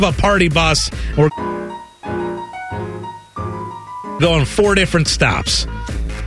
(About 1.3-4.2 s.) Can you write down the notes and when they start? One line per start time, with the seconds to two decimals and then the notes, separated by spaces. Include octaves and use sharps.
1.31 A#5
1.37 A#1 A#2 G#3 B3 D4 B5
1.70 A#5
2.03 A#1 A#2 G#3 B3 D4 G#5
2.20 A#5
2.37 A#5
2.53 F#5
2.70 G#1 G#2 F3 G#3 A#5
3.03 A#5
3.36 G#1 G#2 F3 G#3 D6
3.53 B5
3.71 A#5
3.87 B5
4.04 G#3 D4 B5